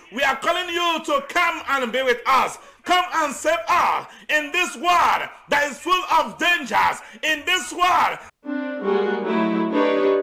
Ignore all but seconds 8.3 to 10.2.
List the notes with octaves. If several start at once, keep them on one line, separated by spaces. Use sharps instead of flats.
C4 D4
G3 G#3 A#3 F#4 G#4
F#3 A3 D#4 E4
D4 D#4 G4 A4 B4 C#5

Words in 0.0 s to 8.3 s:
We are calling you to come and be with us. Come and save us in this world that is full of dangers, in this world